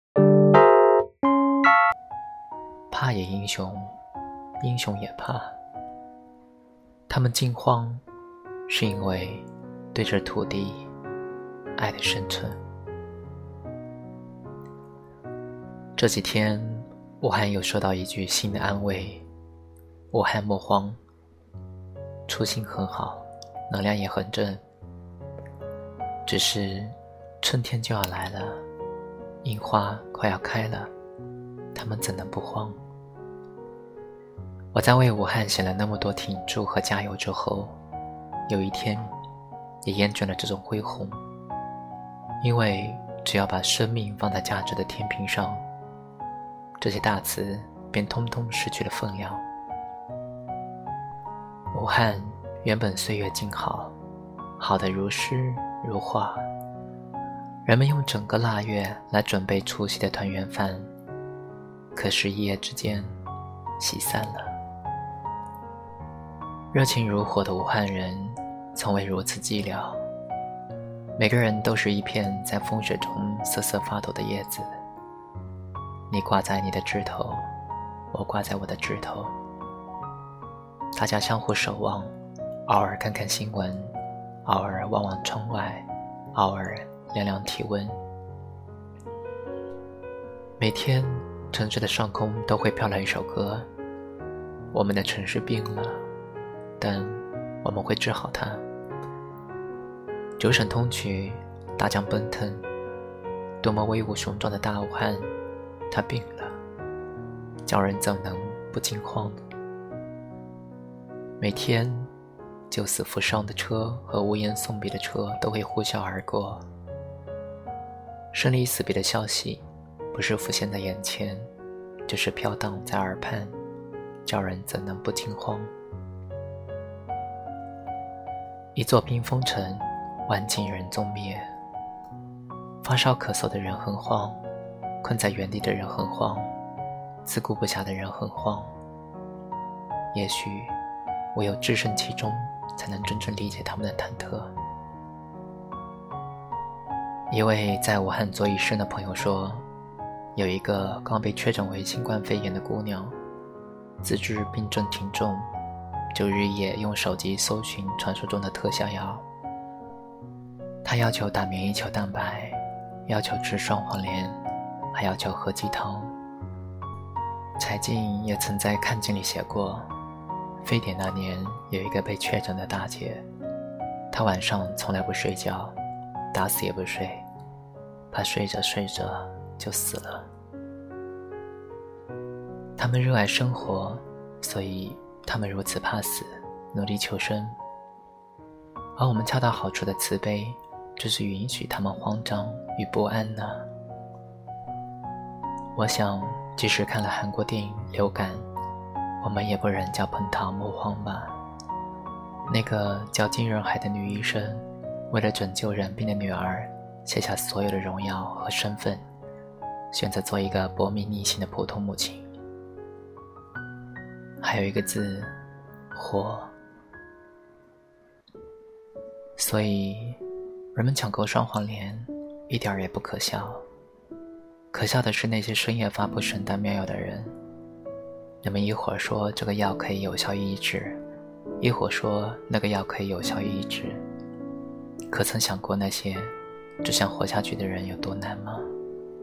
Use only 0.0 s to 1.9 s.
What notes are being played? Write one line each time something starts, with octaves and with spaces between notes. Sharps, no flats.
D3 G3 G4 A4 D5
F#4 G#4 A#4 C5 E5 A#5
C#4 C6
F5 A5 C#6 E6 F6 B6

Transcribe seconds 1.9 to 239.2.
怕也英雄，英雄也怕。他们惊慌，是因为对这土地爱的深沉。这几天，武汉又收到一句新的安慰：“武汉莫慌，初心很好，能量也很正，只是……”春天就要来了，樱花快要开了，他们怎能不慌？我在为武汉写了那么多挺住和加油之后，有一天也厌倦了这种恢宏，因为只要把生命放在价值的天平上，这些大词便通通失去了分量。武汉原本岁月静好，好的如诗如画。人们用整个腊月来准备除夕的团圆饭，可是，一夜之间，喜散了。热情如火的武汉人，从未如此寂寥。每个人都是一片在风雪中瑟瑟发抖的叶子。你挂在你的枝头，我挂在我的枝头。大家相互守望，偶尔看看新闻，偶尔望望窗外，偶尔。量量体温。每天，城市的上空都会飘来一首歌。我们的城市病了，但我们会治好它。九省通衢，大江奔腾，多么威武雄壮的大武汉，它病了，叫人怎能不惊慌？每天，救死扶伤的车和无言送别的车都会呼啸而过。生离死别的消息，不是浮现在眼前，就是飘荡在耳畔，叫人怎能不惊慌？一座冰封城，万径人踪灭。发烧咳嗽的人很慌，困在原地的人很慌，自顾不暇的人很慌。也许，唯有置身其中，才能真正理解他们的忐忑。一位在武汉做医生的朋友说，有一个刚被确诊为新冠肺炎的姑娘，自知病症挺重，就日夜用手机搜寻传说中的特效药。她要求打免疫球蛋白，要求吃双黄连，还要求喝鸡汤。柴静也曾在看经里写过，非典那年有一个被确诊的大姐，她晚上从来不睡觉。打死也不睡，怕睡着睡着就死了。他们热爱生活，所以他们如此怕死，努力求生。而我们恰到好处的慈悲，就是允许他们慌张与不安呢。我想，即使看了韩国电影《流感》，我们也不忍叫彭桃莫慌吧。那个叫金仁海的女医生。为了拯救染病的女儿，卸下所有的荣耀和身份，选择做一个薄命逆行的普通母亲。还有一个字，活。所以，人们抢购双黄连，一点儿也不可笑。可笑的是那些深夜发布神丹妙药的人。人们一会儿说这个药可以有效医治，一会儿说那个药可以有效医治。可曾想过那些只想活下去的人有多难吗？